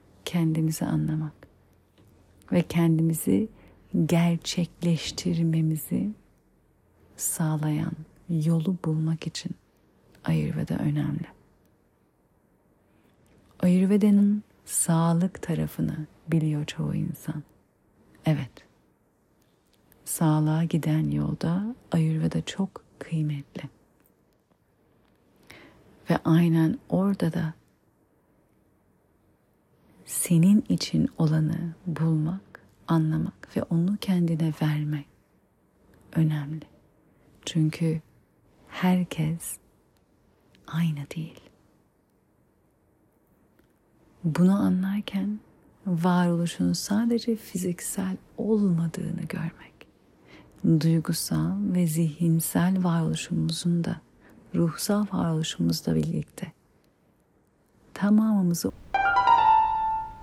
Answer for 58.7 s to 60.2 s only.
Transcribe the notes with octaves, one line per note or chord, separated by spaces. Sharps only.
G5
F6
B5
A#5
A5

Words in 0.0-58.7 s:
kendimizi anlamak ve kendimizi gerçekleştirmemizi sağlayan yolu bulmak için Ayurveda önemli. Ayurveda'nın sağlık tarafını biliyor çoğu insan. Evet. Sağlığa giden yolda Ayurveda çok kıymetli. Ve aynen orada da senin için olanı bulmak, anlamak ve onu kendine vermek önemli. Çünkü herkes aynı değil. Bunu anlarken varoluşun sadece fiziksel olmadığını görmek, duygusal ve zihinsel varoluşumuzun da ruhsal varoluşumuzla birlikte tamamımızı